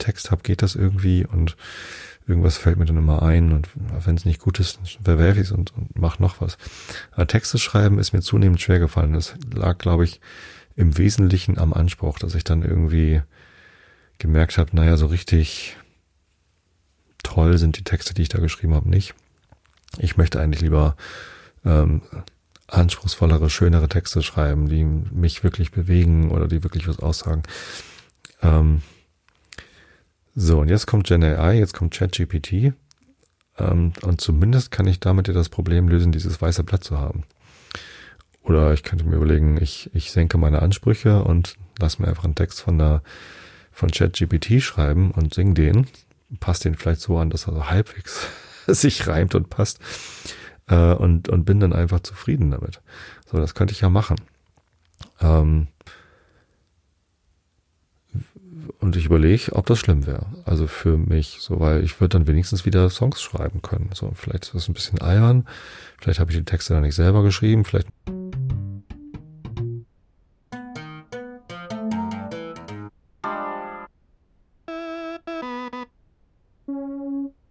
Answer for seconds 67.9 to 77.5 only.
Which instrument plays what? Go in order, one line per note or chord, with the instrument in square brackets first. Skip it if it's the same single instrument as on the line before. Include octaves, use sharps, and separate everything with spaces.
[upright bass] F#3
C3
G2
D4
D#3
A2
A#2
[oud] B3
D#3
B3
F3
A3
F#2
G2
E3
E2
G#2
[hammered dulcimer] F3 G3 G#3 D4
[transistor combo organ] E4
E4
B3
B3
[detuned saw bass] C#4